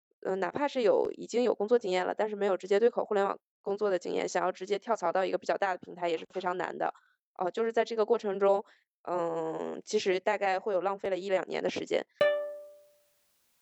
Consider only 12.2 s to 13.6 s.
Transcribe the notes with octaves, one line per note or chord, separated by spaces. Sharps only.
D5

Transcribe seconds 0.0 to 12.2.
嗯，哪怕是有已经有工作经验了，但是没有直接对口互联网工作的经验，想要直接跳槽到一个比较大的平台也是非常难的。哦，就是在这个过程中。嗯，其实大概会有浪费了一两年的时间，